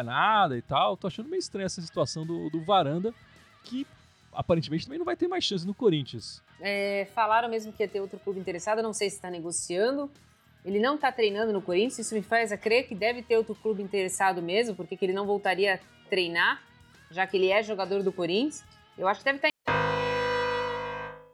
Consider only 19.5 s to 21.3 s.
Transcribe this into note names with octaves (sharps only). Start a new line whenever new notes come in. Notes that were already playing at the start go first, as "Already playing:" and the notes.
G#1 B4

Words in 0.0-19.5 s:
nada e tal. Tô achando meio estranha essa situação do, do Varanda, que aparentemente também não vai ter mais chance no Corinthians. É, falaram mesmo que ia ter outro clube interessado, não sei se está negociando. Ele não está treinando no Corinthians, isso me faz a crer que deve ter outro clube interessado mesmo, porque ele não voltaria a treinar, já que ele é jogador do Corinthians. Eu acho que deve estar